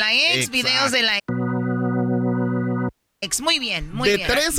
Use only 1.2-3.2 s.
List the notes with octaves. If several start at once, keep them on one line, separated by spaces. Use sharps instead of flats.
B2 F#3 B3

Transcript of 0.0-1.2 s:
la ex, Exacto. videos de la